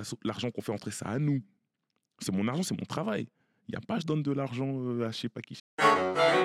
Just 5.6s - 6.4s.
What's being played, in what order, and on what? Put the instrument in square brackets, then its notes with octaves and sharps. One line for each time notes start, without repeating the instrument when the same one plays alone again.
[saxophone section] D3 D#3 G#3 A3 C#5
F#2
D3 E3 F5
D3 D#3 F3 F#3 B3 C#4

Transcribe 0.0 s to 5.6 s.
l'argent qu'on fait rentrer, c'est à nous. C'est mon argent, c'est mon travail. Il n'y a pas, je donne de l'argent euh, à je sais pas qui, je